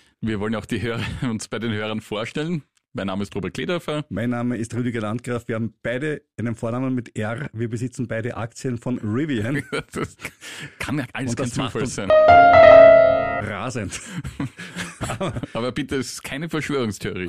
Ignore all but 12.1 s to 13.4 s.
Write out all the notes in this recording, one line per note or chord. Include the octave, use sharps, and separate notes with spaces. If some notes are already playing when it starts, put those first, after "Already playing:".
Already playing: D#5
F5
E5
D#5
E5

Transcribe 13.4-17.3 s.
rasend. Aber bitte, es ist keine Verschwörungstheorie.